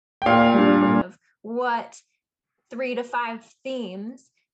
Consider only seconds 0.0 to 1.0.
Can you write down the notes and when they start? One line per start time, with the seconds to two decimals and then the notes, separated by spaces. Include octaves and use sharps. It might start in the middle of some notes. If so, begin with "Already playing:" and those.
0.22 G5
0.26 A#2 F5
0.54 G3 D4
0.82 A#2